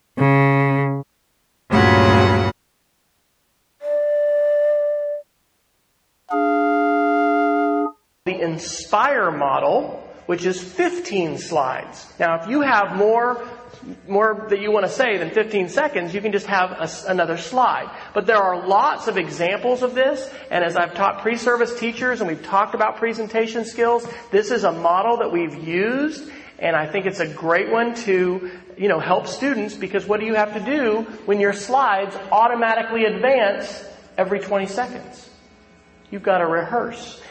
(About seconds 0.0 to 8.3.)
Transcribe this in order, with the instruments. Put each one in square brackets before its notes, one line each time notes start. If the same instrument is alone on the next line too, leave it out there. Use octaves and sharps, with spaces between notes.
[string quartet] C#3
D2 G2 A#2 C#3 F#3 F#5
[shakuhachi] D5
[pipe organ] D4 G#4 [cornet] F5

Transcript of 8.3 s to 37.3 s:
the Inspire model, which is 15 slides. Now if you have more more that you want to say than 15 seconds, you can just have a, another slide. But there are lots of examples of this, and as I've taught pre-service teachers and we've talked about presentation skills, this is a model that we've used, and I think it's a great one to, you know, help students because what do you have to do when your slides automatically advance every 20 seconds? You've got to rehearse